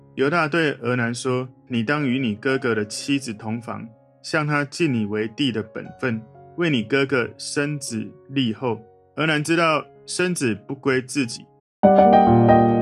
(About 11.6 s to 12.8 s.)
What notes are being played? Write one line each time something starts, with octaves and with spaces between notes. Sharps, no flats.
G3 D5 F#5
D5 F#5
A#3
D#5 G5
A#2
A#2 D#5 G5